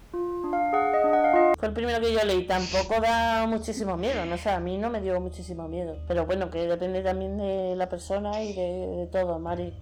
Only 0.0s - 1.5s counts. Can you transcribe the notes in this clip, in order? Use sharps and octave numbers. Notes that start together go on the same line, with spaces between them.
F4
D4
F5
G#4 F#5
D#5
D4
F#5
F5
F4 D#5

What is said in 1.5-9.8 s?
Fue el primero que yo leí, tampoco da muchísimo miedo, no sé, a mí no me dio muchísimo miedo. Pero bueno, que depende también de la persona y de, de todo, Mari.